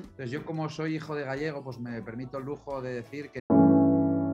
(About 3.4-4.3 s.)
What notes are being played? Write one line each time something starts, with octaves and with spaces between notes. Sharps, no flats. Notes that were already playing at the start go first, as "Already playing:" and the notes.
G2 E3 A3 C#4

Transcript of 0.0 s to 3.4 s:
Entonces yo como soy hijo de gallego, pues me permito el lujo de decir que